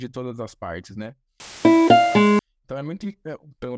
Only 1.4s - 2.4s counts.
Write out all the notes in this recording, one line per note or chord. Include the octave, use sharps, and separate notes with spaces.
E4
F5
G#3